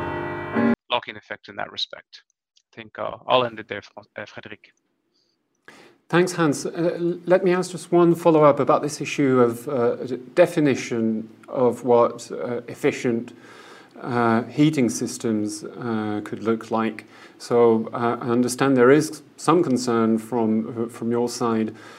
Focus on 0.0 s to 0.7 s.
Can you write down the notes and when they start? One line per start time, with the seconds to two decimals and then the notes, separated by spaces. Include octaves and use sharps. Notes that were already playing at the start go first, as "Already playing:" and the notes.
Already playing: G1 F2 C3 F3 G#3
0.53 A#2 G3 A#3 C#4